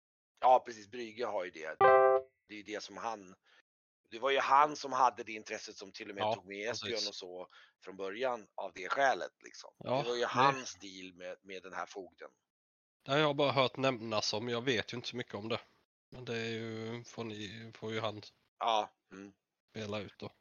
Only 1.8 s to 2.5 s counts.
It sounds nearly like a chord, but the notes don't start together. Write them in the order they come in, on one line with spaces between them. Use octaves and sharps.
G4 C5 E5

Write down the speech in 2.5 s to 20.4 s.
Det är ju det som han det var ju han som hade det intresset som till och med Ja, tog med Esbjörn och så från början av det skälet. Liksom. Ja, det var ju hans deal med, med den här fogden. Det har jag bara hört nämnas om. Jag vet ju inte så mycket om det. Men det är ju, får, ni, får ju han Ja, mm. spela ut då.